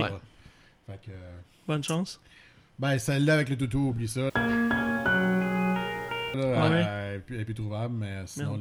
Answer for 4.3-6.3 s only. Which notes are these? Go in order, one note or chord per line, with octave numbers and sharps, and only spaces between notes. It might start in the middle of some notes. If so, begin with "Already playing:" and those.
A#3 G#6
C#4 G#6
F#3 F#6
G#4
A#4
A#4